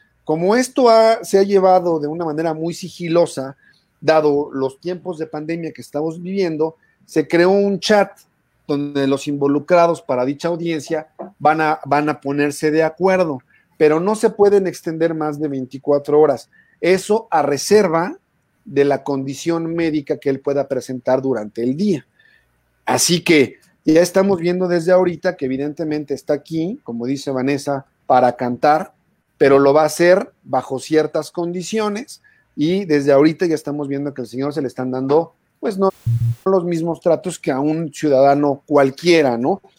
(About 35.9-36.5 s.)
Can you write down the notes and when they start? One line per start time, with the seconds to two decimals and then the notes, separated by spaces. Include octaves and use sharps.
36.06 A#2
36.21 A#2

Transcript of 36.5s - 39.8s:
los mismos tratos que a un ciudadano cualquiera, ¿no?